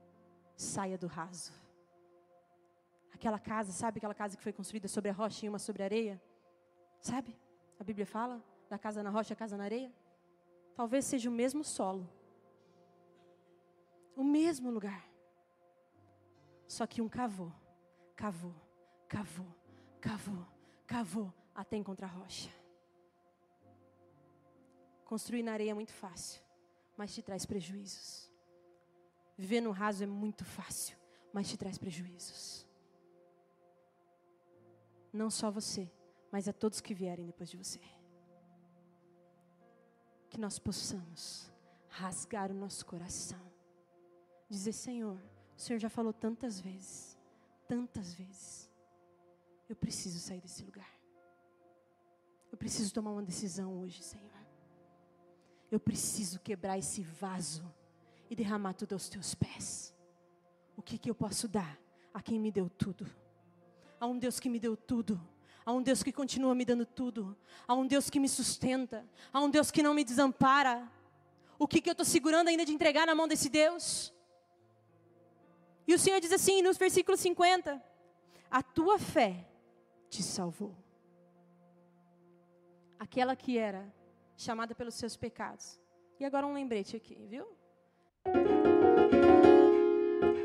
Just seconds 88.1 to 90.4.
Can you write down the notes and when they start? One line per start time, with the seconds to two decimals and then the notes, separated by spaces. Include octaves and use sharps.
88.25 F#4
88.34 C#4 F4
88.45 G#4
88.49 D#4 F#4
88.65 F4 G#4
88.82 F#4 A#4
88.97 F4 G#4
89.12 C#4 F4
89.22 F4
89.28 D#4 F#4
89.43 F4 G#4
90.22 F4 G#4